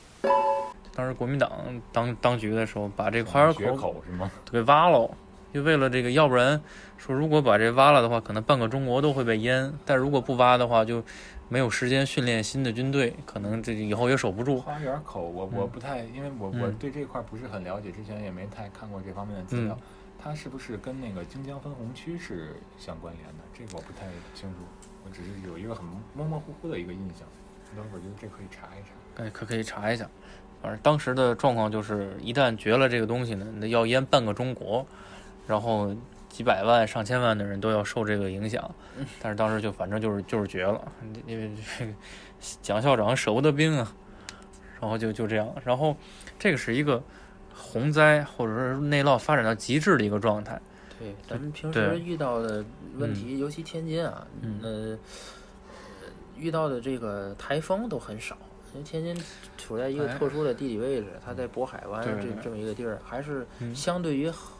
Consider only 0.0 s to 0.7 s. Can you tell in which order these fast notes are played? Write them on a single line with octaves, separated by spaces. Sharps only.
C#5 A5 B5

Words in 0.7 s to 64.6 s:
当时国民党当当局的时候，把这个花园口口是吗？给挖了，就为了这个，要不然说如果把这挖了的话，可能半个中国都会被淹；但如果不挖的话，就没有时间训练新的军队，可能这以后也守不住。花园口，我我不太，因为我我嗯对这块不是很了解，之前也没太看过这方面的资料。它是不是跟那个京江分洪区是相关联的？这个我不太清楚，我只是有一个很模模糊糊的一个印象。等会儿觉得这可以查一查。哎，可可以查一下。反正当时的状况就是，一旦绝了这个东西呢，那要淹半个中国，然后几百万、上千万的人都要受这个影响。但是当时就反正就是就是绝了，因为这个蒋校长舍不得兵啊，然后就就这样。然后这个是一个洪灾或者是内涝发展到极致的一一个状态。对，咱们平时遇到的问题，尤其天津啊，嗯呃，遇到的这个台风都很少。因为天津处在一个哎特殊的地理位置，它在渤海湾这这么一个地儿，还是嗯相对于